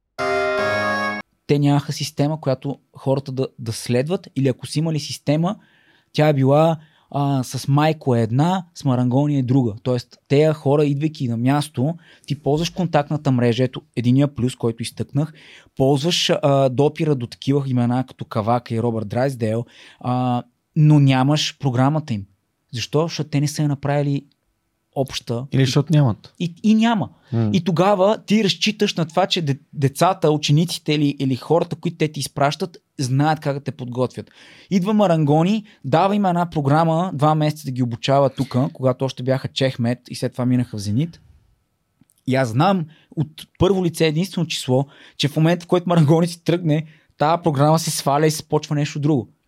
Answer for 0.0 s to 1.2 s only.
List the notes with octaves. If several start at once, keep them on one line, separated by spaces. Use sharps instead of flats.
C3 D#5 F5
G#2 C#5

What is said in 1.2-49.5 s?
те нямаха система, която хората да, да следват, или ако са имали система, тя е била а, с майко е една, с Марангони е друга. Тоест, тези хора, идвайки на място, ти ползваш контактната мрежа, ето единия плюс, който изтъкнах, ползваш а, допира до такива имена като Кавака и Робърт Драйсдейл, а, но нямаш програмата им. Защо? Защото те не са я направили обща Или защото нямат. и, и няма. М. И тогава ти разчиташ на това, че де- децата, учениците или, или хората, които те ти изпращат, знаят как да те подготвят. Идва Марангони, дава им една програма, два месеца да ги обучава тук, когато още бяха Чехмет и след това минаха в Зенит. И аз знам от първо лице единствено число, че в момента, в който Марангони си тръгне, тази програма се сваля и се почва нещо друго.